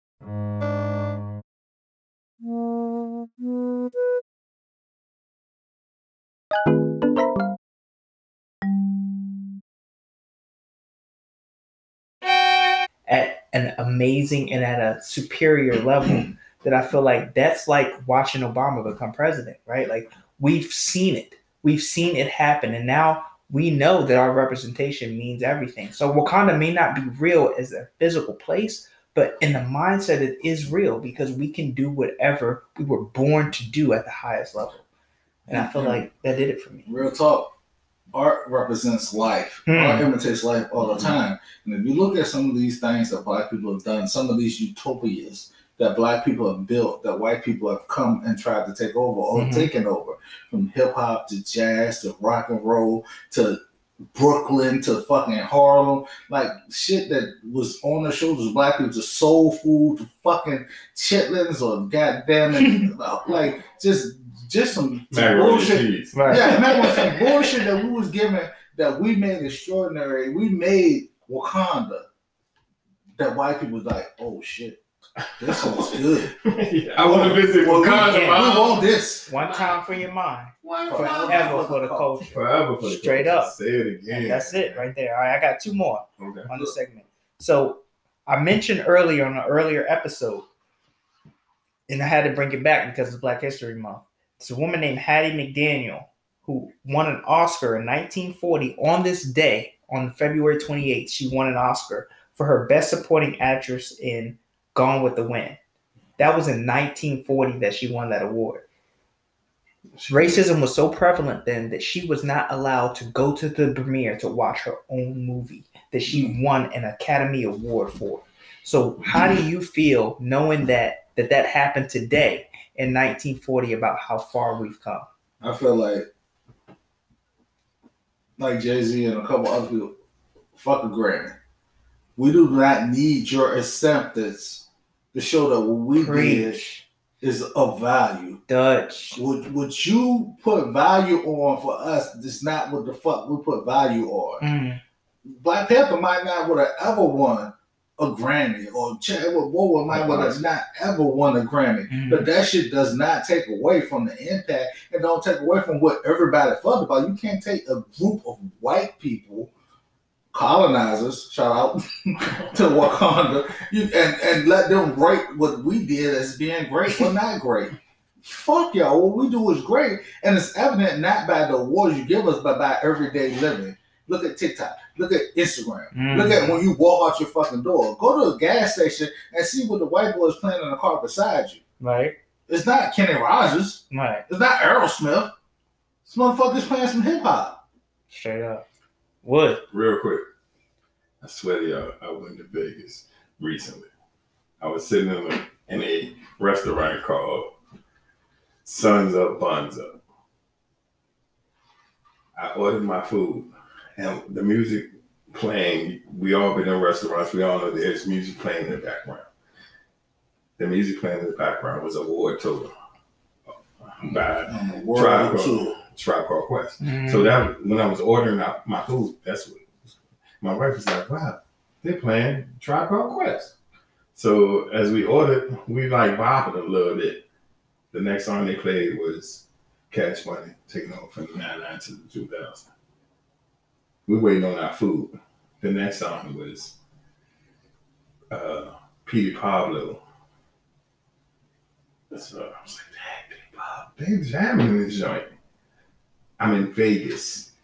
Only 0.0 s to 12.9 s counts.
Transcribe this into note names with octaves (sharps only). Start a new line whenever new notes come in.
G#2
D4
A#3
B3
B4
D#5 G#5 F#6
D#3 A3 C4 F4 G#4 B4
B3 D4 A4 B4
A#4 C5 E5 A#5 B5
G3 F5
G3
F#4 G5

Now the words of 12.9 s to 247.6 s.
at an amazing and at a superior level that I feel like that's like watching Obama become president, right? Like we've seen it. We've seen it happen. And now we know that our representation means everything. So Wakanda may not be real as a physical place, but in the mindset, it is real because we can do whatever we were born to do at the highest level. And I feel like that did it for me. Real talk. Art represents life. Hmm. Art imitates life all the time. And if you look at some of these things that black people have done, some of these utopias that black people have built, that white people have come and tried to take over or Mhm. taken over, from hip hop to jazz to rock and roll to Brooklyn to fucking Harlem, like shit that was on the shoulders of black people to soul food to fucking chitlins or goddamn it, like just just some, some bullshit. Right. yeah, and that was some bullshit that we was given that we made extraordinary. We made Wakanda. That white people was like, oh shit, this is good. I want to visit Wakanda. Yeah. We want this. One time for your mind. One Forever for the culture. Forever for the Straight culture. up. Say it again. And that's it right there. All right, I got two more. Okay. on the segment. So I mentioned earlier on an earlier episode, and I had to bring it back because it's Black History Month. It's a woman named Hattie McDaniel who won an Oscar in 1940 on this day, on February 28th. She won an Oscar for her Best Supporting Actress in Gone with the Wind. That was in 1940 that she won that award. Racism was so prevalent then that she was not allowed to go to the premiere to watch her own movie that she mm-hmm. won an Academy Award for. So how do you feel knowing that that that happened today in 1940 about how far we've come? I feel like, like Jay Z and a couple other people, fuck a Grammy. We do not need your acceptance to show that what we did is of value. Dutch. What what you put value on for us is not what the fuck we put value on. Mm, Black Panther might not would have ever won a Grammy, or Chadwick Boseman might would have not ever won a Grammy. mm. But that shit does not take away from the impact and don't take away from what everybody felt about. You can't take a group of white people, colonizers, shout out to Wakanda, you, and, and let them rate what we did as being great or not great. Fuck y'all. What we do is great, and it's evident not by the awards you give us, but by everyday living. Look at TikTok. Look at Instagram. Mm. Look at when you walk out your fucking door. Go to a gas station and see what the white boy is playing in the car beside you. Right, It's not Kenny Rogers. right, It's not Aerosmith. This motherfucker's playing some hip hop. straight up. Wood. Real quick. I swear to y'all, I went to Vegas recently. I was sitting in a, in a restaurant called Sons Up Buns Up. I ordered my food and the music playing. We all been in restaurants. We all know there's music playing in the background. The music playing in the background was a war total by On the Tribe world Called- tour. Tribe Called Quest. Mm. So that when I was ordering out my food, that's what my wife was like, "Wow, they're playing Tribe Called Quest." So as we ordered, we like bopping a little bit. The next song they played was Cash Money, taking over from the 99 to the 2000. We waiting on our food. The next song was uh, Petey Pablo. So I was like, dang, Petey Pablo, they jamming in this joint. I'm in Vegas.